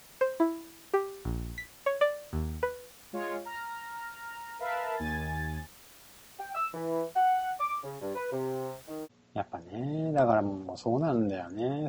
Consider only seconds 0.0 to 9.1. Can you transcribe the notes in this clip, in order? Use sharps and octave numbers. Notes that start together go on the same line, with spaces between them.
C5
E4
G4
A#1
B6
C#5
D5
D#2
B4
G#3 F4 C#5
A#5 F6
A#4 B4 E5 F5 A5 B5
D#2 G#5 A6
G5
E6
E3
F#5
D6
C#3
G2
B4
C3
D#3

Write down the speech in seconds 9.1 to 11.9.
やっぱね、だからもうそうなんだよね。